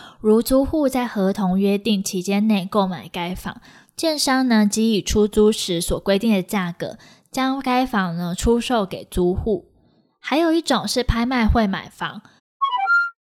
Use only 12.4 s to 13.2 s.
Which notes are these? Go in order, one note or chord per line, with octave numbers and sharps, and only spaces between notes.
C#6
B5
G5
F6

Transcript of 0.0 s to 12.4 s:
如租户在合同约定期间内购买该房，建商呢即以出租时所规定的价格，将该房呢出售给租户。还有一种是拍卖会买房，